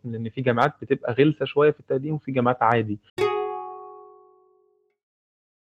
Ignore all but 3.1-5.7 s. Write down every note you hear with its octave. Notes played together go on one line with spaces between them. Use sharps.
F#4 G#4